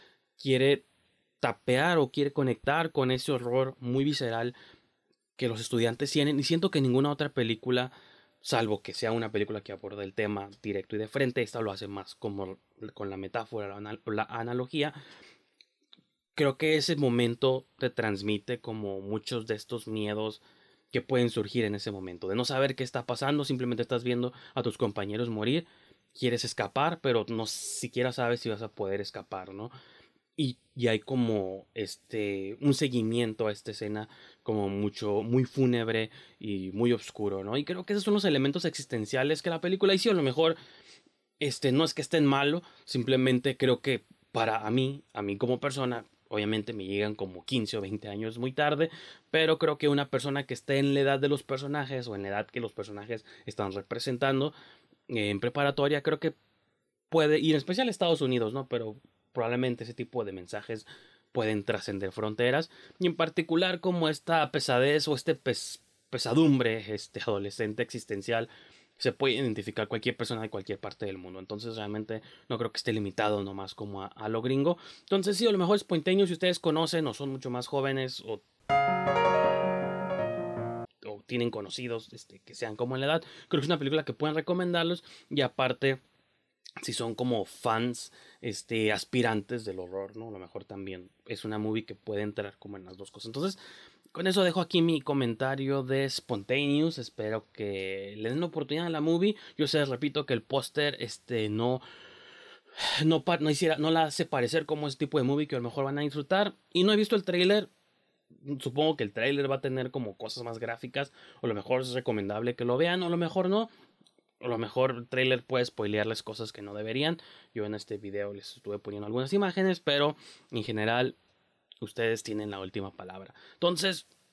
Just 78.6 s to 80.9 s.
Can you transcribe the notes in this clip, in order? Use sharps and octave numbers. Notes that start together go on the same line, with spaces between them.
C#3 F5
F#3
C#3 C#5
A#4
F#3 C#5
D#5
C#3 C#5
F#3
C#3
F#3
C#5
A#2 D#5
F3
A#2